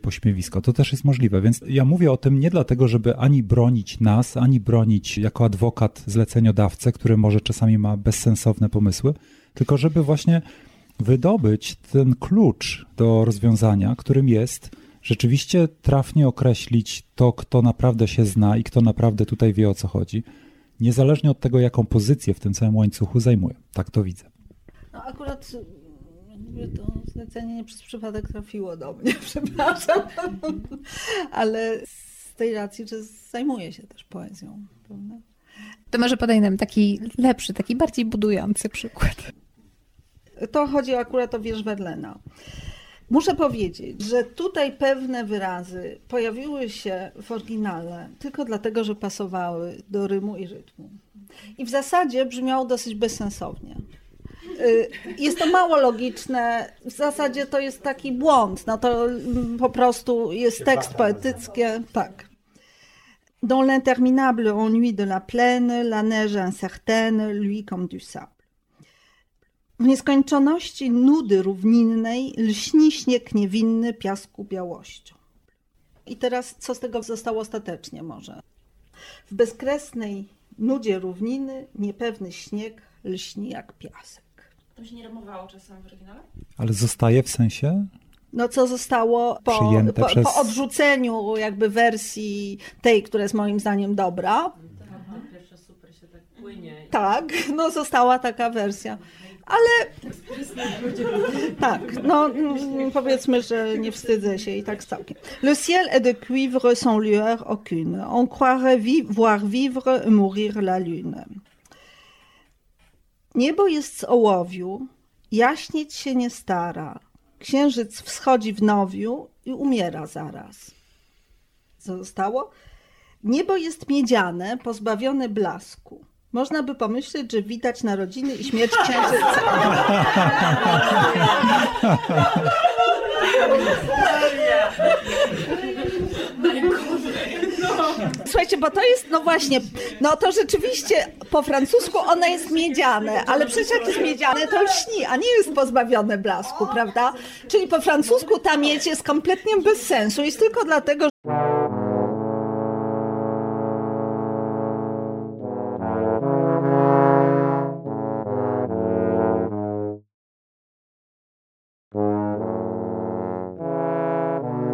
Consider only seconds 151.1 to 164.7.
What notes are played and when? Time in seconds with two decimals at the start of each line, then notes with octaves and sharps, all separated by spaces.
151.26 B2 D3
151.67 G#2 B2
152.08 A2 C#3
155.37 G#2 B2
155.78 F#2 A2
156.19 C#3 E3
156.60 C#3 E3
157.84 A2 C#3
158.25 G#2 B2
158.66 F#2 A2
159.48 G#2
161.95 G#2
162.36 F#2 A2
163.59 C#3 E3
164.42 B2 D3